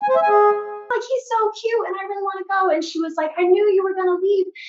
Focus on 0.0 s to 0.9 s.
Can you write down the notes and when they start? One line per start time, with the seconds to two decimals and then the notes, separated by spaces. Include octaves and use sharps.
0.02 G#5
0.09 C5
0.16 E5
0.22 G#5
0.29 G#4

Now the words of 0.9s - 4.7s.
Like, he's so cute and I really want to go. And she was like, I knew you were going to leave.